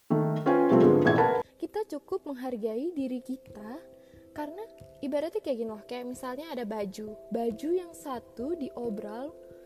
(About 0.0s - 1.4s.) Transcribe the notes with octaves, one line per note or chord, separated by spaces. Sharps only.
D#3 A3
C#4 F4 B4 C5 G5 G#5
C3 F3 G3 A3 C4
G#2 D3 G#3 B3 F4
E1 A1 E4 G#6
A#4 B4 F#5 A5 B5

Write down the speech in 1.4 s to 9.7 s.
Kita cukup menghargai diri kita karena ibaratnya kayak gini loh kayak misalnya ada baju baju yang satu diobral